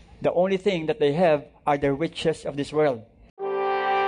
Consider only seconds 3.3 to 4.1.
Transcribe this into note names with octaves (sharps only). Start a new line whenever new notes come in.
D3 G3 C4 G4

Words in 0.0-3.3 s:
the only thing that they have are the riches of this world.